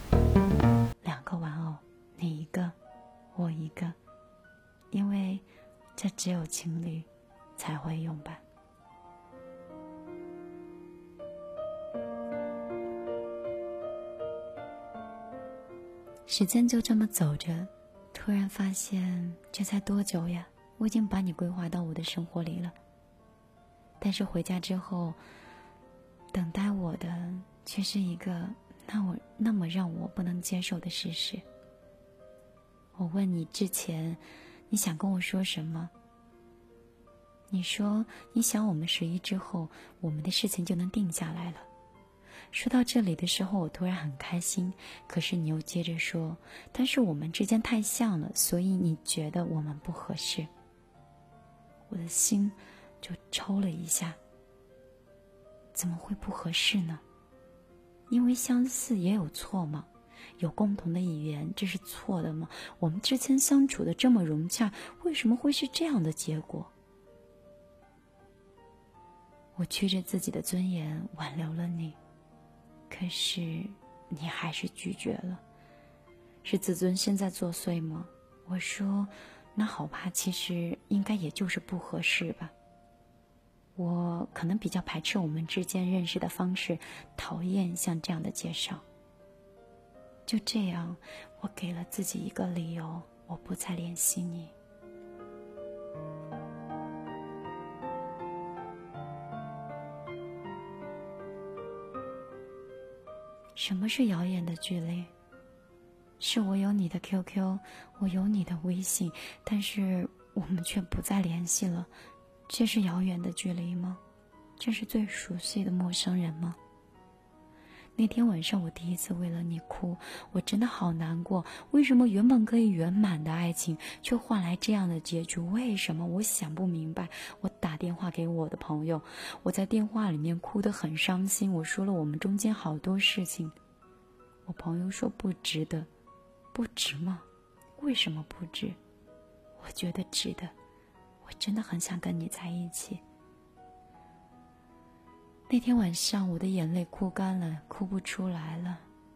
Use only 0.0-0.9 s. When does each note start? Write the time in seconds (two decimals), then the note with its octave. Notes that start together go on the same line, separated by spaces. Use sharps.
0.12 D#1
0.36 G3
0.50 D2
0.63 A#2